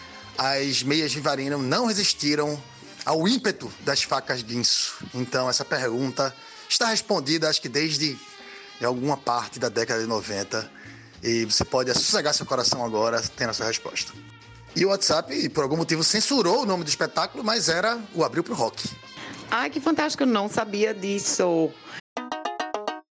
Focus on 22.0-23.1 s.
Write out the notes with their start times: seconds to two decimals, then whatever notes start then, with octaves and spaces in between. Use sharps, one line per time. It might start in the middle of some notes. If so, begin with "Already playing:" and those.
22.17 B3 D#4
22.32 D#4 F#4
22.45 F4 G#4
22.60 D#4 F#4
22.74 G#3
22.88 D#4 F#4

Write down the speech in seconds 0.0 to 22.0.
as meias Vivarino não resistiram ao ímpeto das facas guinso. Então essa pergunta está respondida, acho que desde alguma parte da década de 90 e você pode sossegar seu coração agora tendo a sua resposta. E o WhatsApp, por algum motivo, censurou o nome do espetáculo, mas era o Abril pro Rock. Ai, que fantástico, eu não sabia disso.